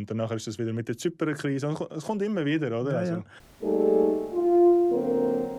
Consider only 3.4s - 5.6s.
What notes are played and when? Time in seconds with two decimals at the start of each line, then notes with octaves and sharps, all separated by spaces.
3.62 G3 A3 A#3 D#4 G#4 A4
4.33 F4
4.91 D3 F#3 A#3 C4 A#4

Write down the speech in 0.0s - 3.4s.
Und danach ist es wieder mit der Zypern-Krise. Es kommt immer wieder, oder? Ja, also, ja.